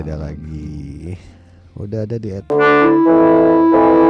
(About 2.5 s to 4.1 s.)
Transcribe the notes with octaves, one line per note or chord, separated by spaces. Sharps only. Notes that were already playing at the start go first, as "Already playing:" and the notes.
Already playing: D2 D3
D4
E4
F2 E3
F2 E3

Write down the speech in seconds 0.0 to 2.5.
beda lagi. Udah ada di